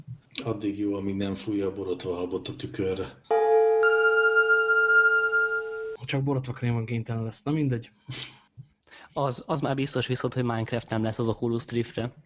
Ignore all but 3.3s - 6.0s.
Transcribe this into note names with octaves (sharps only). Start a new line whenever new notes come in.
A4 F5 G#5
F6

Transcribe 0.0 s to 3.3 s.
Addig jó, amíg nem fújja a borotva habot a tükörre.